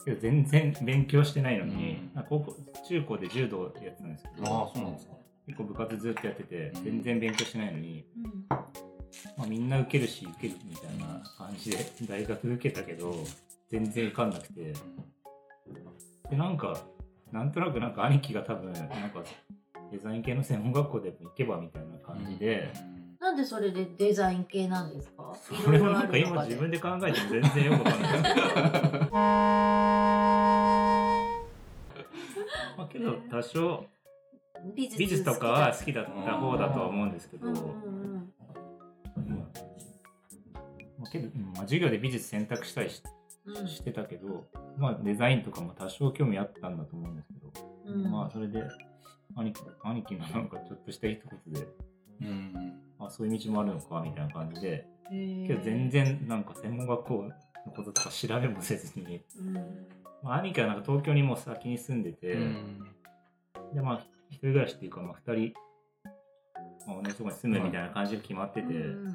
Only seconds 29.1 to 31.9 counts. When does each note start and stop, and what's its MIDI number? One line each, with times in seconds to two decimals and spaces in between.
29.13 31.34 56
29.13 31.51 70